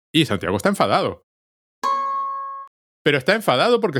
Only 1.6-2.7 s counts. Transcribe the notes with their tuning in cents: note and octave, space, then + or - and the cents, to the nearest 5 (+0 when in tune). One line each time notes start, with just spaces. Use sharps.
C#5 -20 C6 -25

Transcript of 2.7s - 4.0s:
Pero está enfadado porque